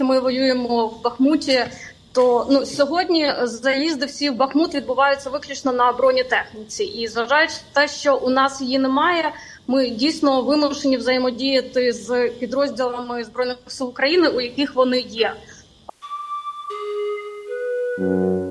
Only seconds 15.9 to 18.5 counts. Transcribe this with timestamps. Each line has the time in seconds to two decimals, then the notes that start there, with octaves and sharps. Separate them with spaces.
16.02 D6
16.70 G#4
17.47 B4
17.98 F#2